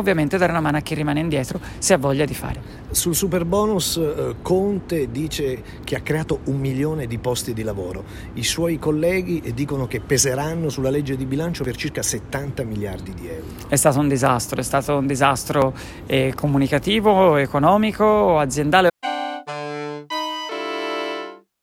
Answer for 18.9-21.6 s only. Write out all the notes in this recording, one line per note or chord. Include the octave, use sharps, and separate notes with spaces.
C4 D4 F#5 G5
D3
D#4 B5
G3 D4 E4 F4 A4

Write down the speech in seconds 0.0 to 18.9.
ovviamente dare una mano a chi rimane indietro se ha voglia di fare. Sul super bonus eh, Conte dice che ha creato un milione di posti di lavoro. I suoi colleghi dicono che peseranno sulla legge di bilancio per circa 70 miliardi di euro. È stato un disastro, è stato un disastro eh, comunicativo, economico, aziendale.